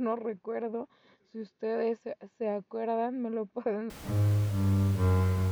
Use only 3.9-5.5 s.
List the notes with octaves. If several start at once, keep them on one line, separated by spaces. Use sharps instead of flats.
G#2
G2
F#2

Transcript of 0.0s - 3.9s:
no recuerdo. Si ustedes se acuerdan, me lo pueden